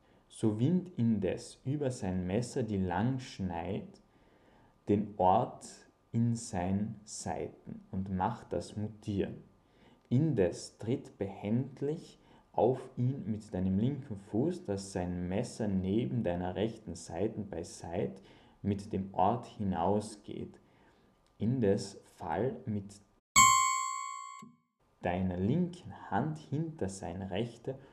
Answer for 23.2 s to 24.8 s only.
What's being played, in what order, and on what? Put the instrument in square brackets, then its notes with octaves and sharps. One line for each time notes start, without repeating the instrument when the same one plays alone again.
[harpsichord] C6 C#6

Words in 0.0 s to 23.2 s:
so wind indes über sein Messer die lang schneid, den Ort in sein Seiten und macht das mutieren. Indes tritt behändig auf ihn mit deinem linken Fuß, dass sein Messer neben deiner rechten Seiten beiseit mit dem Ort hinausgeht. Indes fall mit